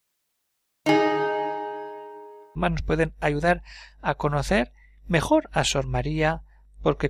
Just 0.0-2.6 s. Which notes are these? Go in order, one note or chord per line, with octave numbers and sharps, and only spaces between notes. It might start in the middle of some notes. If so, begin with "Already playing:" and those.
D#4 G#4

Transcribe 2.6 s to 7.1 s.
más nos pueden ayudar a conocer mejor a Sor María porque